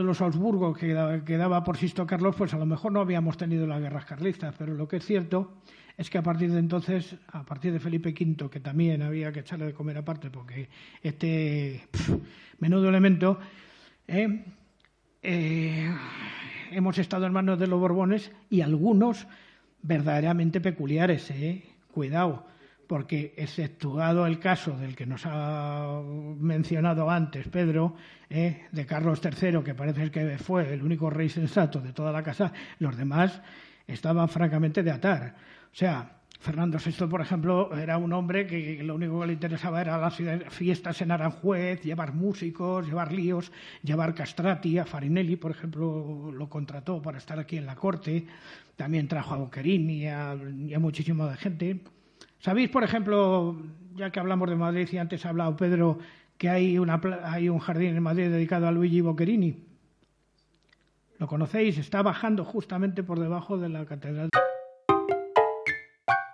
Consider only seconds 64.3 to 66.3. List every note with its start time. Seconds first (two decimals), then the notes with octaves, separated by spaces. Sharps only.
64.33 C5 C#5 F#5 D#6 F#6 A#6
64.89 E4 G4 G5 C6 D#6
65.09 G4 F5
65.36 A4 D#5 F5 G#5 A5 B5
65.67 A6 C7 C#7
66.08 F5 G5 C#6 F#6 G6 C#7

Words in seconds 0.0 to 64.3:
de los Augsburgo que quedaba por Sisto Carlos, pues a lo mejor no habíamos tenido las guerras carlistas, pero lo que es cierto es que a partir de entonces, a partir de Felipe V, que también había que echarle de comer aparte, porque este menudo elemento, eh, eh, hemos estado en manos de los Borbones y algunos verdaderamente peculiares, eh, cuidado porque exceptuado el caso del que nos ha mencionado antes Pedro, eh, de Carlos III, que parece que fue el único rey sensato de toda la casa, los demás estaban francamente de atar. O sea, Fernando VI, por ejemplo, era un hombre que lo único que le interesaba era las fiestas en Aranjuez, llevar músicos, llevar líos, llevar castrati. A Farinelli, por ejemplo, lo contrató para estar aquí en la corte. También trajo a Boquerini y a, y a muchísima gente. ¿Sabéis, por ejemplo, ya que hablamos de Madrid y antes ha hablado Pedro, que hay, un jardín en Madrid dedicado a Luigi Boccherini? ¿Lo conocéis? Está bajando justamente por debajo de la Catedral